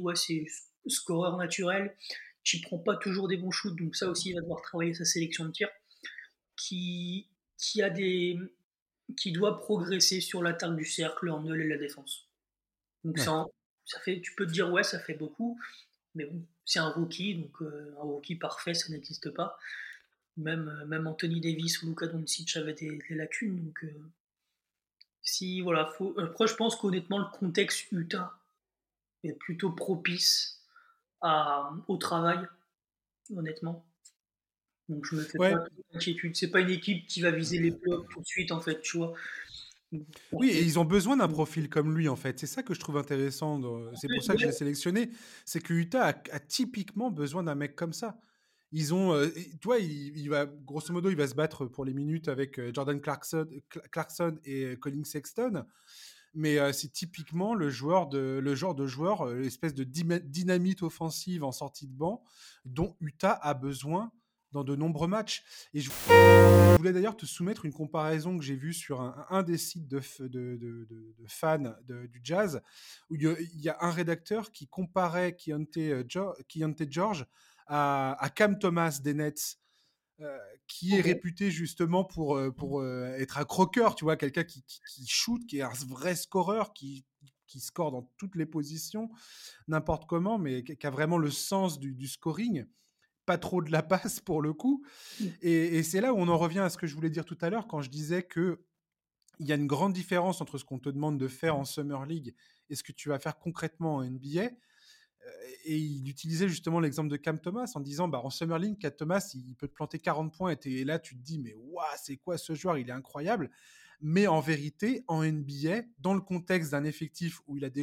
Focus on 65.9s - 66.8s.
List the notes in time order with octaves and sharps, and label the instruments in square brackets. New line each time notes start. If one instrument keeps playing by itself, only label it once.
[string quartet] G2 F3 A#4